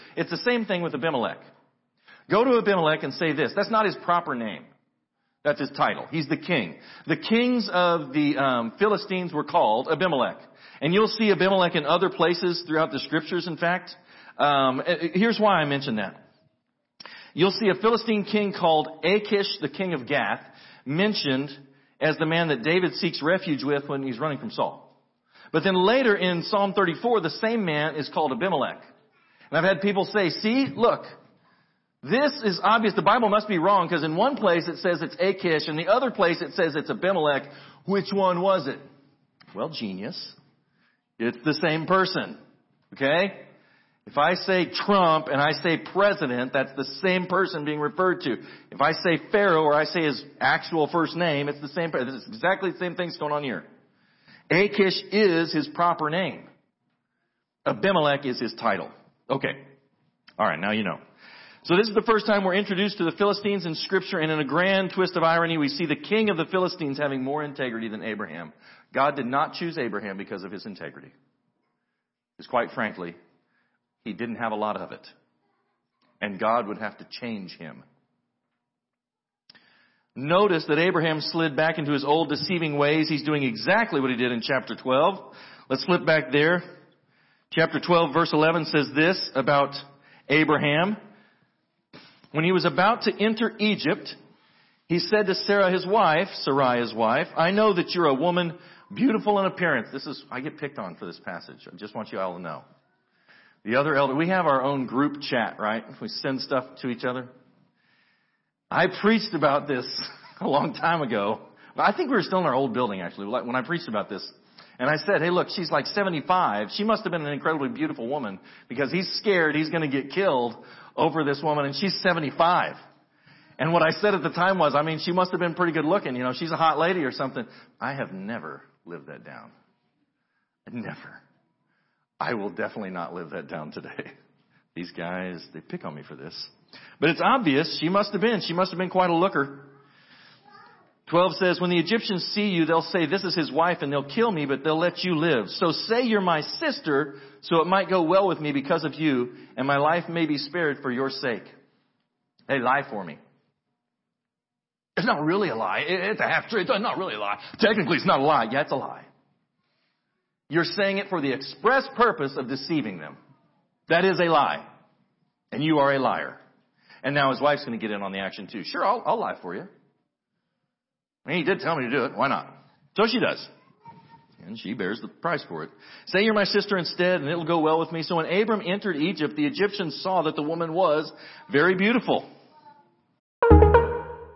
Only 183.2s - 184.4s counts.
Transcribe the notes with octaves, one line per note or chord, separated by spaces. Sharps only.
A#4
D#2 D#3 G#4
G#4
A#4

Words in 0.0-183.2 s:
It's the same thing with Abimelech. Go to Abimelech and say this. That's not his proper name. That's his title. He's the king. The kings of the um, Philistines were called Abimelech. And you'll see Abimelech in other places throughout the scriptures, in fact. Um, here's why I mention that. You'll see a Philistine king called Achish, the king of Gath mentioned as the man that David seeks refuge with when he's running from Saul. But then later in Psalm 34, the same man is called Abimelech. And I've had people say, see, look, this is obvious. The Bible must be wrong because in one place it says it's Achish and the other place it says it's Abimelech. Which one was it? Well, genius. It's the same person. Okay? If I say Trump and I say president, that's the same person being referred to. If I say Pharaoh or I say his actual first name, it's the same, it's exactly the same thing's going on here. Achish is his proper name. Abimelech is his title. Okay. Alright, now you know. So this is the first time we're introduced to the Philistines in scripture and in a grand twist of irony we see the king of the Philistines having more integrity than Abraham. God did not choose Abraham because of his integrity. Because quite frankly, he didn't have a lot of it. And God would have to change him. Notice that Abraham slid back into his old deceiving ways. He's doing exactly what he did in chapter 12. Let's flip back there. Chapter 12 verse 11 says this about Abraham. When he was about to enter Egypt, he said to Sarah his wife, Sarai his wife, I know that you're a woman beautiful in appearance. This is, I get picked on for this passage. I just want you all to know. The other elder, we have our own group chat, right? We send stuff to each other. I preached about this a long time ago. I think we were still in our old building actually when I preached about this. And I said, hey look, she's like 75. She must have been an incredibly beautiful woman because he's scared he's going to get killed over this woman and she's 75. And what I said at the time was, I mean, she must have been pretty good looking. You know, she's a hot lady or something. I have never lived that down. Never. I will definitely not live that down today. These guys, they pick on me for this. But it's obvious she must have been. She must have been quite a looker. 12 says, when the Egyptians see you, they'll say, this is his wife and they'll kill me, but they'll let you live. So say you're my sister, so it might go well with me because of you, and my life may be spared for your sake. They lie for me. It's not really a lie. It's a half truth. It's not really a lie. Technically, it's not a lie. Yeah, it's a lie. You're saying it for the express purpose of deceiving them. That is a lie. And you are a liar. And now his wife's going to get in on the action too. Sure, I'll, I'll lie for you. And he did tell me to do it. Why not? So she does. And she bears the price for it. Say you're my sister instead and it'll go well with me. So when Abram entered Egypt, the Egyptians saw that the woman was very beautiful.